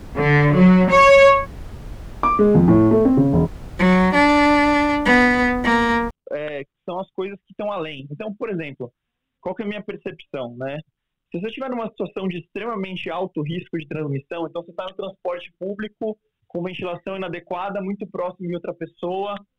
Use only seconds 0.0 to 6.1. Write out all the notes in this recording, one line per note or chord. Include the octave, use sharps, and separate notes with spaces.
D3
F#3
C#5
D6
G#3
F2
A2
A3
C4
C#3
E1
F#3
D4
B3
A#3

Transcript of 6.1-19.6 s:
é, são as coisas que estão além. Então, por exemplo, qual que é a minha percepção, né? Se você estiver numa situação de extremamente alto risco de transmissão, então você está no transporte público com ventilação inadequada, muito próximo de outra pessoa,